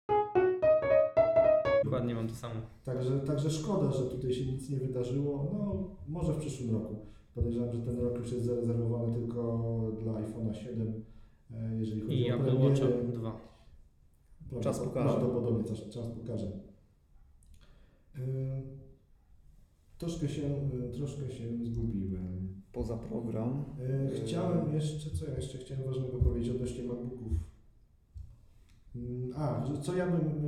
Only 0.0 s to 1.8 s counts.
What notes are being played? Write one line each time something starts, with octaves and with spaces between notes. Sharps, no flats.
G#4
F#4
D#5
C#5
D#5
E5
E5
D#5
C#5